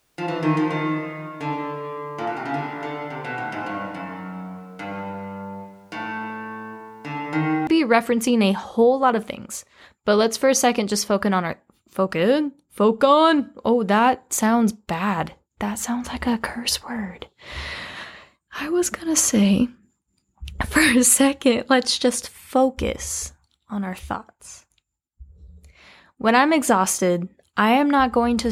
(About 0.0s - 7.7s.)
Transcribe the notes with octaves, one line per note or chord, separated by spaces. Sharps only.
F3
E3
D#3
F3
D#3
D3
A#2
B2
C3
C#3
D3
D3
C3
B2
A2
G#2
G2
F#2
G2
A2
D3
D#3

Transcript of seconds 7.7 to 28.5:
be referencing a whole lot of things. But let's for a second just focus on our focus. Focus on. Oh, that sounds bad. That sounds like a curse word. I was gonna say, for a second, let's just focus on our thoughts. When I'm exhausted, I am not going to